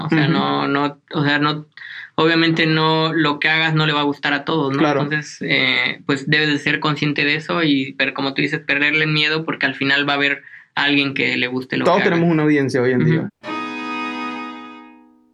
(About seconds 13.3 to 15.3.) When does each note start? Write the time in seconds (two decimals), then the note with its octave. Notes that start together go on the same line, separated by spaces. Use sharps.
13.43 B3 D#4 G#4